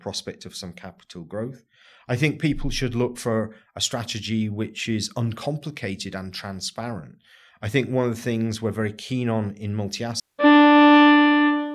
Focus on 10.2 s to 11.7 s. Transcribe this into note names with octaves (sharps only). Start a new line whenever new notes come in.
D4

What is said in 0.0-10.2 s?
prospect of some capital growth. I think people should look for a strategy which is uncomplicated and transparent. I think one of the things we're very keen on in multi